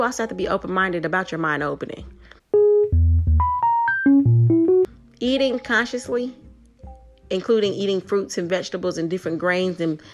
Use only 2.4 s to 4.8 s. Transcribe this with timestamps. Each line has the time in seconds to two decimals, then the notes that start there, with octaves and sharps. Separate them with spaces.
2.54 G#4
2.93 E2
3.27 D#2
3.40 B5
3.63 A#5
3.88 G6
4.06 C#4
4.26 A#2
4.50 E4
4.68 F#4